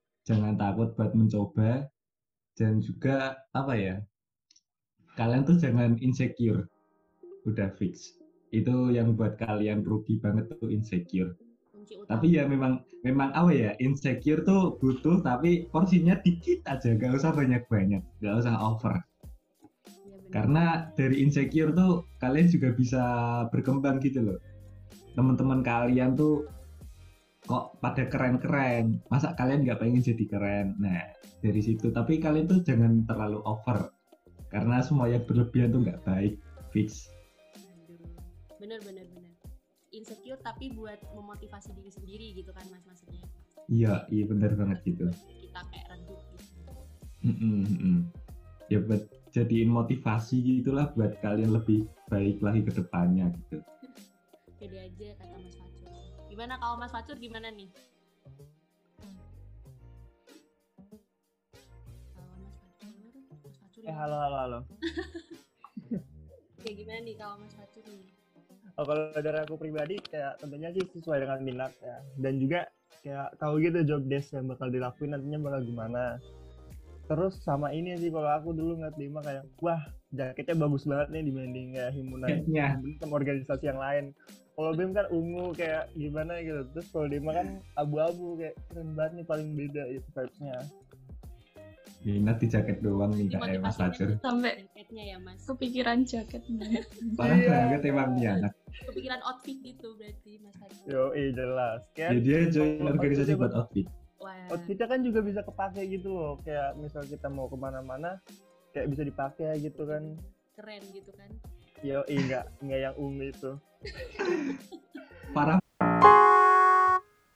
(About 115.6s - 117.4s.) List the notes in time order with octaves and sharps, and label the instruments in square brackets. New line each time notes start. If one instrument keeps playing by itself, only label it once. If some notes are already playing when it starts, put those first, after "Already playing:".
[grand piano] A#1
[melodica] F#4 [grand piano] G#4 C6